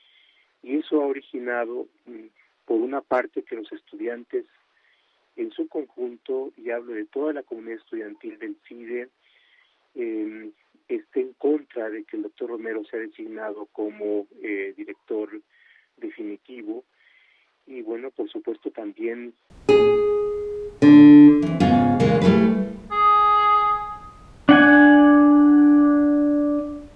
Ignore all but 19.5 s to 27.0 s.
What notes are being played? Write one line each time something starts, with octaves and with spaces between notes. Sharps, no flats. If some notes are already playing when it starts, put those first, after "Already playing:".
G#4
D3
E3 C4
G#2 C#3 B3 F4 G#4
A#2 C#3 E3 G#3
G3 A3 E4 G#4 B4
G#4
D4 F#5 G#5